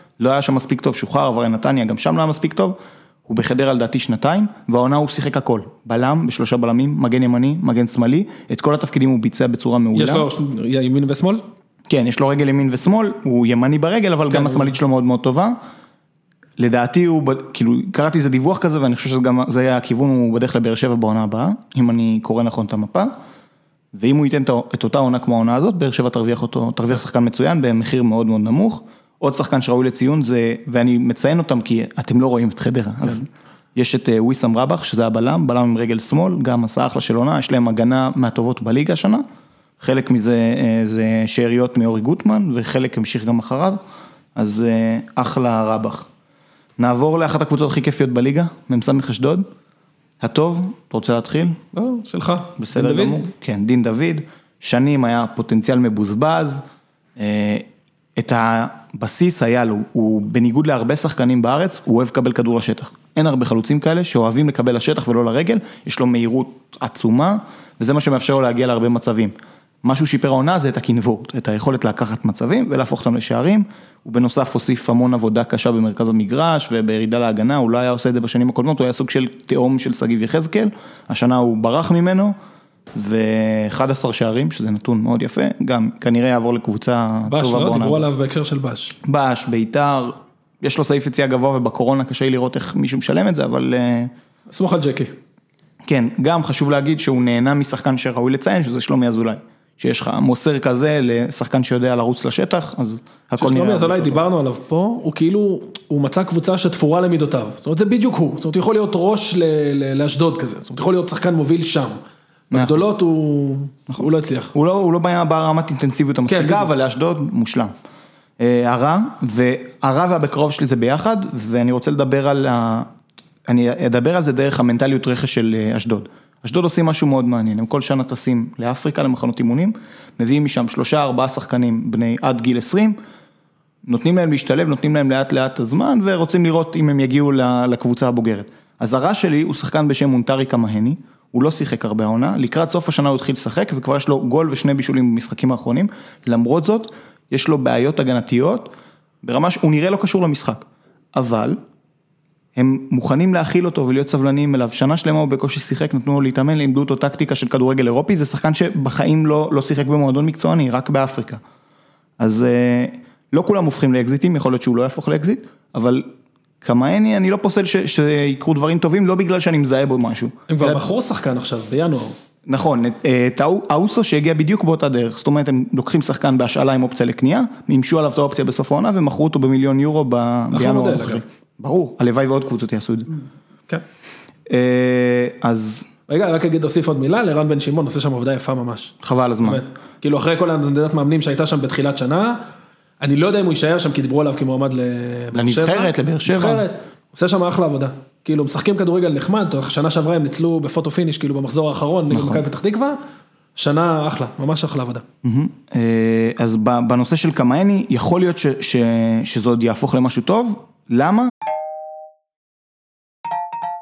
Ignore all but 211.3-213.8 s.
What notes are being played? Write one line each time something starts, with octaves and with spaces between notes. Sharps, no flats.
A5
D#5 G5
A#5
F5 A5
A#5
F5 A5